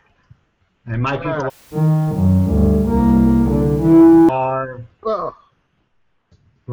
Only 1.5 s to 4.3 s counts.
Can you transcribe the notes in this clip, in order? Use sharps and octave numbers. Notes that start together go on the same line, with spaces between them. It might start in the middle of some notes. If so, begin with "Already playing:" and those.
D#3
F#2
D2 G2
C2 A#3
D3
E3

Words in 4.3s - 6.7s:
are. Oh, Who